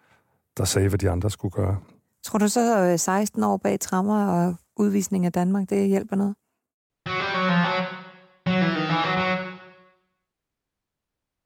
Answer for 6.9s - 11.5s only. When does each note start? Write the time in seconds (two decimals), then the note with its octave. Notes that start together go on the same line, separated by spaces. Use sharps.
7.07 F#3
7.20 G3
7.35 F#3
7.49 F3
7.64 F#3
8.47 F#3
8.61 E3
8.75 D#3
8.89 E3
9.04 F#3
9.17 F#3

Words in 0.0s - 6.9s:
der sagde, hvad de andre skulle gøre. Tror du så 16 øh, år bag trammer og udvisning af Danmark, det hjælper noget?